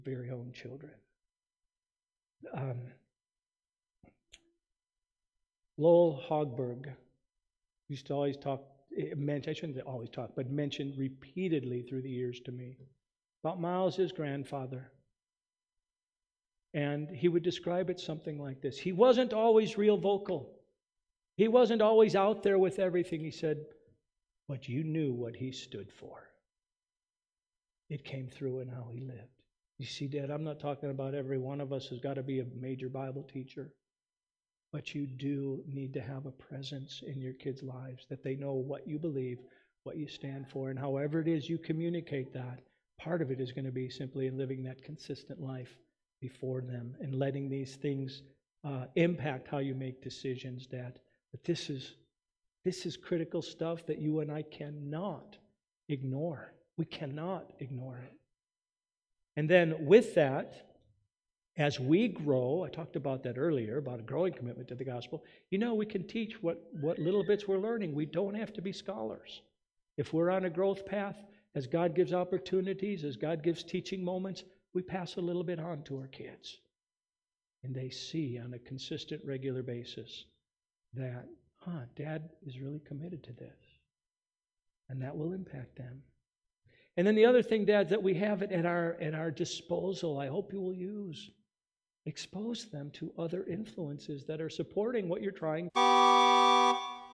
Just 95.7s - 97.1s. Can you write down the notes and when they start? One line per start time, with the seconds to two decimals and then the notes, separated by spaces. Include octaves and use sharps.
95.76 B3 G4 C#6 D6